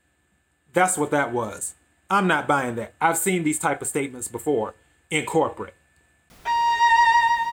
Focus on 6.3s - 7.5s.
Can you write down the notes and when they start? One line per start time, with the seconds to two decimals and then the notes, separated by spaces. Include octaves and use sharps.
6.46 A#5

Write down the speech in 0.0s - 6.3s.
That's what that was. I'm not buying that. I've seen these type of statements before in corporate.